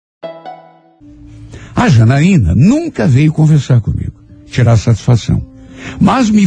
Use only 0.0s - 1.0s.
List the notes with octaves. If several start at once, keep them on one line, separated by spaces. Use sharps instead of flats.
E3 E5
F#5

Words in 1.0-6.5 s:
A Janaína nunca veio conversar comigo, tirar satisfação. Mas me